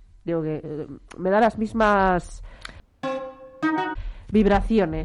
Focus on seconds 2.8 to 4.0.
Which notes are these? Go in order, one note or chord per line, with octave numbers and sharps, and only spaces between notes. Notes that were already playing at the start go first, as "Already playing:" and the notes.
C4
D#4
F#4